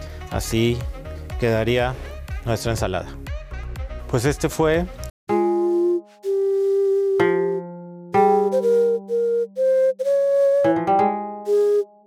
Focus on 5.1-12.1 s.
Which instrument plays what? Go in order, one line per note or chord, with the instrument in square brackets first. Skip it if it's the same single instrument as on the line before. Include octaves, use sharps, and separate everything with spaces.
[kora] G#3 [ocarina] F4
[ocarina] G4
[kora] F3
[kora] G3 [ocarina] G#4
[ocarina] C5
A#4
A#4
C5
C5
C#5
[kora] E3
F3
G3
G#3
[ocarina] G#4